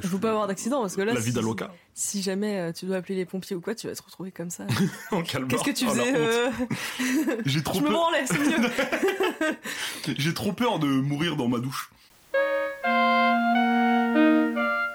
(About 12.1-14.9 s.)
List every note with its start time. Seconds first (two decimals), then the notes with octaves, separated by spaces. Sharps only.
12.34 D#4 C#5
12.84 A#3 C5 F5
13.55 A#4 F#5
14.15 D#4
14.56 D5 F5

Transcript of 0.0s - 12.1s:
Il faut pas avoir d'accident parce que là, La vie si, d'Aloca. si jamais euh, tu dois appeler les pompiers ou quoi, tu vas te retrouver comme ça. en calme. Qu'est-ce que tu Oh, faisais euh, J'ai trop Je me peur. branlais, c'est mieux. J'ai trop peur de mourir dans ma douche.